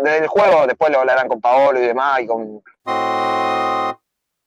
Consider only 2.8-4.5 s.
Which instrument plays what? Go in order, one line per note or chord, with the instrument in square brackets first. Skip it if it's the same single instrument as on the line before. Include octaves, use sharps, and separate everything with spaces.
[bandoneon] A2 C4 F#4 D#5 C6 D#6